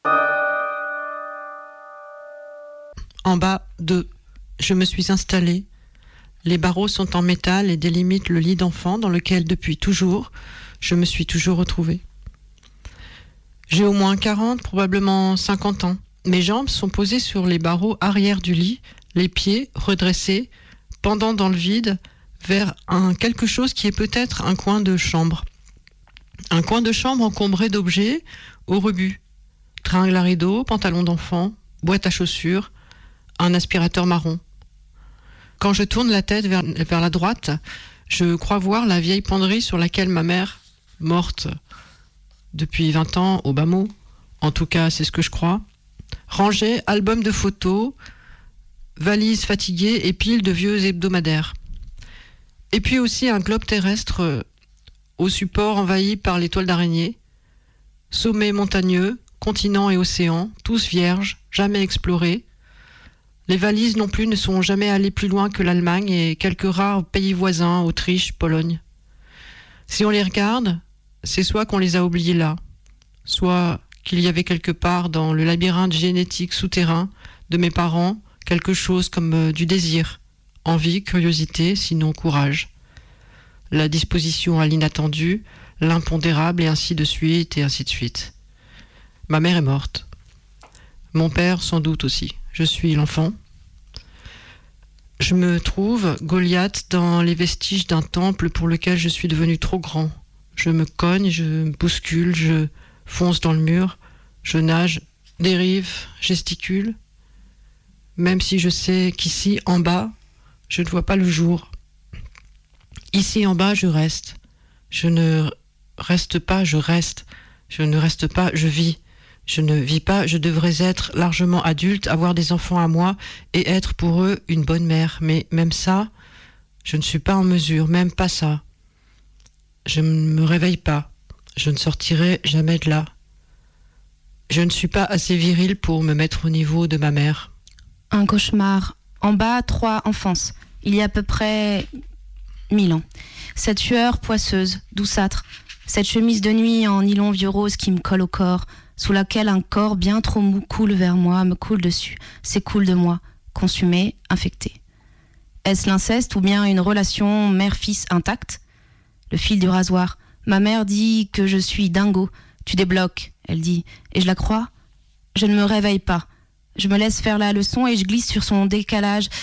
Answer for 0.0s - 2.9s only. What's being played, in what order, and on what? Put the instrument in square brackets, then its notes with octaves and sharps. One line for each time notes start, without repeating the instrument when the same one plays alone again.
[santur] D4 D#5 G5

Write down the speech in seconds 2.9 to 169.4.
En bas, deux. Je me suis installée. Les barreaux sont en métal et délimitent le lit d'enfant dans lequel, depuis toujours, je me suis toujours retrouvée. J'ai au moins 40, probablement 50 ans. Mes jambes sont posées sur les barreaux arrière du lit, les pieds redressés, pendant dans le vide, vers un quelque chose qui est peut-être un coin de chambre. Un coin de chambre encombré d'objets au rebut. Tringle à rideau, pantalon d'enfant, boîte à chaussures, un aspirateur marron. Quand je tourne la tête vers, la droite, je crois voir la vieille penderie sur laquelle ma mère, morte depuis 20 ans au bas mot, en tout cas c'est ce que je crois, rangée album de photos, valise fatiguée et pile de vieux hebdomadaires. Et puis aussi un globe terrestre euh, au support envahi par les toiles d'araignée, sommets montagneux, continents et océans, tous vierges, jamais explorés. Les valises non plus ne sont jamais allées plus loin que l'Allemagne et quelques rares pays voisins, Autriche, Pologne. Si on les regarde, c'est soit qu'on les a oubliés là, soit qu'il y avait quelque part dans le labyrinthe génétique souterrain de mes parents quelque chose comme euh, du désir, envie, curiosité, sinon courage. La disposition à l'inattendu, l'impondérable et ainsi de suite et ainsi de suite. Ma mère est morte. Mon père sans doute aussi. Je suis l'enfant. Je me trouve, Goliath, dans les vestiges d'un temple pour lequel je suis devenu trop grand. Je me cogne, je me bouscule, je fonce dans le mur, je nage, dérive, gesticule, même si je sais qu'ici, en bas, je ne vois pas le jour. Ici, en bas, je reste. Je ne reste pas, je reste. Je ne reste pas, je vis. Je ne vis pas, je devrais être largement adulte, avoir des enfants à moi et être pour eux une bonne mère. Mais même ça, je ne suis pas en mesure, même pas ça. Je ne me réveille pas. Je ne sortirai jamais de là. Je ne suis pas assez viril pour me mettre au niveau de ma mère. Un cauchemar. En bas, trois enfances. Il y a à peu près mille ans. Cette sueur poisseuse, douceâtre. Cette chemise de nuit en nylon vieux rose qui me colle au corps, sous laquelle un corps bien trop mou coule vers moi, me coule dessus, s'écoule de moi, consumé, infecté. Est-ce l'inceste ou bien une relation mère-fils intacte? Le fil du rasoir. Ma mère dit que je suis dingo. Tu débloques, elle dit, et je la crois? Je ne me réveille pas. Je me laisse faire la leçon et je glisse sur son décalage